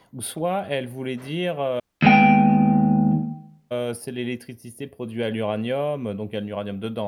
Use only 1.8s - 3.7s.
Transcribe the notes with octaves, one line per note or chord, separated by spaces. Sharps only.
D#2 G#3 B3 G5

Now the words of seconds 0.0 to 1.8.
ou soit elle voulait dire